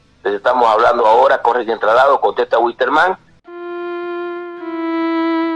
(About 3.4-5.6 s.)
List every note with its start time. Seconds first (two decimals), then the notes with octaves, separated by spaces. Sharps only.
3.51 F4
4.63 E4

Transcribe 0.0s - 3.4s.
Entonces estamos hablando ahora, corre que entralado, contesta Wisterman,